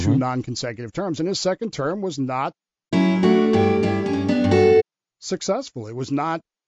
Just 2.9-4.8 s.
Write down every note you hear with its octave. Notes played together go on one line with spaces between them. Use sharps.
F#3 C#4 E4
A3 D4 F#4
G2 E4 G4
G2 E4 G4
C#4
G2
B3 D4
G2
F#4 A4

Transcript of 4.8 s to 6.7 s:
successful. It was not